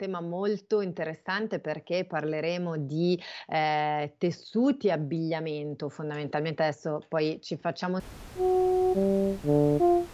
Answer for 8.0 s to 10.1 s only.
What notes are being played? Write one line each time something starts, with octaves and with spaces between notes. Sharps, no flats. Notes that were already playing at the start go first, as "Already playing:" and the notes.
F#4
G3
D3
F4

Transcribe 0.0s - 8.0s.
tema molto interessante perché parleremo di eh, tessuti e abbigliamento fondamentalmente, adesso poi ci facciamo